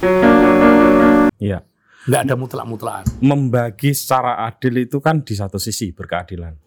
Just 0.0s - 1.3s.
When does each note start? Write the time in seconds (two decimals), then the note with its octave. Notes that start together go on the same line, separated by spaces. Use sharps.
0.03 F#3
0.22 A#3 D4
0.42 F#3
0.61 A#3 D4
0.80 F#3
1.00 A#3 D4